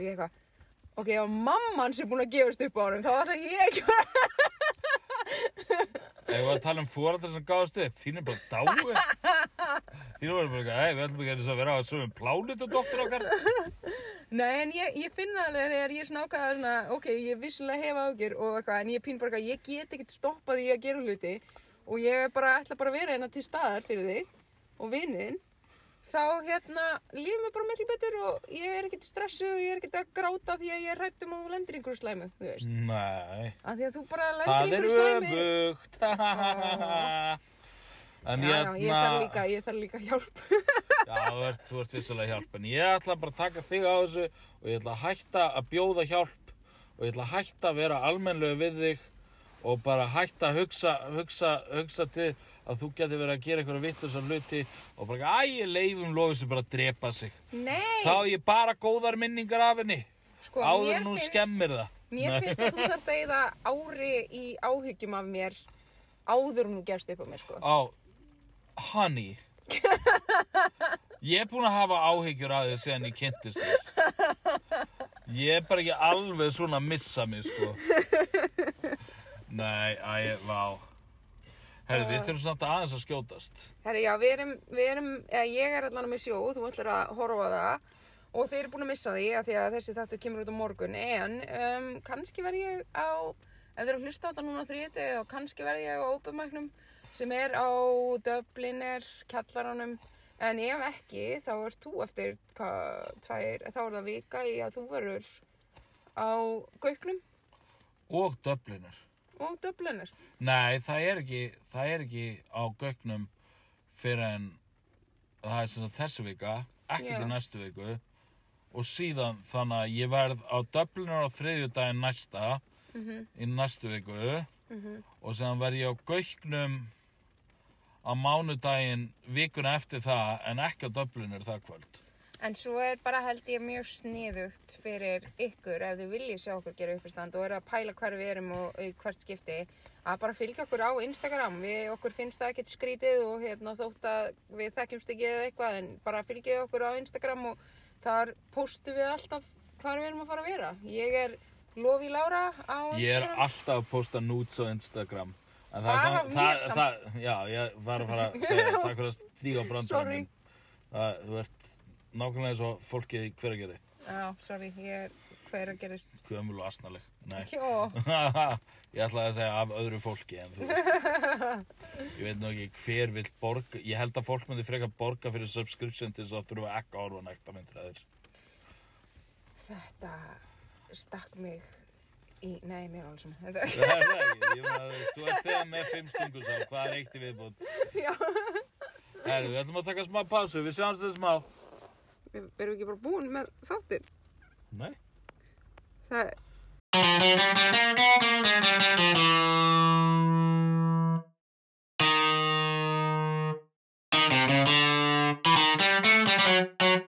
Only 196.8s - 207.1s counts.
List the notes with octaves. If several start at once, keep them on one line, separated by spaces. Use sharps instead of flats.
F#3
F3
F#3
G3
G3
A#3
B3
A#3
G#3
G3
G3
F3
E3
D#3
D#3
C3
C#3
D3
E3
D#3
G3
A3
G3
G3
F#3
F#3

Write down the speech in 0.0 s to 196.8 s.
og ég eitthvað, ok, ef mamman sé búin að gefast upp á honum, þá ætla ég ekki að Ef við að tala um fóreldrar sem gáðast upp, þín er bara dái. Þín er bara bara, ei, við ætlum ekki að að vera á svöfum plánutu doktor okkar. Nei, en ég, ég finn það alveg þegar ég er svona ákvæða svona, ok, ég vissulega hef ágjur og eitthvað, en ég pín bara eitthvað, ég get ekkert stoppað í að gera hluti og ég bara ætla bara að vera hérna til staðar fyrir þig og vinnin, þá hérna lífum við bara miklu betur og ég er ekkert stressuð og ég er ekkert að gráta því að ég er hrætt um að þú lendir einhverju slæmu, þú veist. Nei, Af því að þú bara það lendir í er einhverju slæmu. öfugt. En Já, já, ég þarf hérna, líka, ég þarf líka hjálp. já, þú ert, þú ert vissulega hjálp, en ég ætla bara að taka þig á þessu og ég ætla að hætta að bjóða hjálp og ég ætla að hætta að vera almennlegu við þig og bara hætta að hugsa, hugsa, hugsa til að þú getur verið að gera eitthvað vittur sem hluti og bara, æ, leifum lofið sem bara drepa sig. Nei, Þá er ég bara góðar minningar af henni, sko, áður hún finnst- skemmir það. Mér finnst að þú þarft að eyða ári í áhyggjum af mér áður en þú gefst upp á mér, sko. Á, honey Ég er búin að hafa áhyggjur að þér síðan ég kynntist þér Ég er bara ekki alveg svona að missa mig sko Nei, æ, vá Herri, við þurfum samt aðeins að skjótast. Herri, já, við erum, við erum, eða ég er allan með sjó, þú ætlar að horfa það. Og þeir eru búin að missa því að því að þessi þáttu kemur út á morgun, en um, kannski verð ég á, ef þeir eru að hlusta á þetta núna þrítið og kannski verð ég á ópumæknum sem er á Dubliner, kjallaranum, en ef ekki, þá ert þú eftir, hvað, tvær, þá er það vika í að þú verður á Gauknum. Og Dublinur og Dubliner. Nei, það er ekki, það er ekki á gögnum fyrir en það er sem sagt þessu vika, ekki Já. til næstu viku og síðan þannig að ég verð á Dublinur á þriðjudaginn næsta Mm í næstu viku -hmm. og síðan verð ég á gögnum á mánudaginn vikuna eftir það en ekki á Dublinur það kvöld. En svo er bara held ég mjög sniðugt fyrir ykkur ef þið viljið sjá okkur gera uppistand og eru að pæla hver við erum og í hvert skipti að bara fylgja okkur á Instagram. Við okkur finnst það ekkert skrítið og hérna, þótt að við þekkjumst ekki eða eitthvað en bara fylgjið okkur á Instagram og þar postum við alltaf hvar við erum að fara að vera. Ég er Lofi Lára á Instagram. Ég er alltaf að posta nudes á Instagram. En það er samt, mér það, samt. það, já, ég var að fara að segja takk fyrir að stíga á. Það, þú ert nákvæmlega eins og fólkið í hveragerði. Já, sorry, ég er hver að gerist. Gömul og asnaleg. Nei. Jó, ég ætlaði að segja af öðru fólki en þú veist. Ég veit nú ekki hver vill borga. Ég held að fólk myndi frekar borga fyrir subscription til þess að þurfa ekki að horfa á nekta myndir að þér. þetta stakk mig í, nei, mér alveg svona. Það er ekki. Ég þú veist, þú ert þegar með fimm stungur sá. Hvað er eitt í viðbútt? Já. Herru, við ætlum að taka smá pásu. Við sjáumst þetta smá. Við erum ekki bara búin með þáttir. Nei. Það,